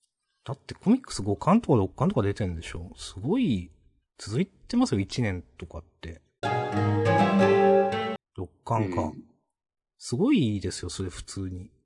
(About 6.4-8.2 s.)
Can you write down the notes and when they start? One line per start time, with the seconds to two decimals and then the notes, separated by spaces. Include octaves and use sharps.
6.43 B2 G#4 F5
6.72 G#2 A#3
7.05 E3 F3 C#4
7.18 G3 E4 F4
7.39 C#4 G4 A4
7.92 A3